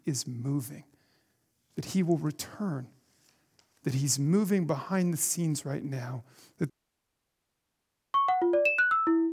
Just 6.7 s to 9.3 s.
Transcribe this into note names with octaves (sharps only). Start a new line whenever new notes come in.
C#6
F#5
F4
D5
E7
F#6
E6
E4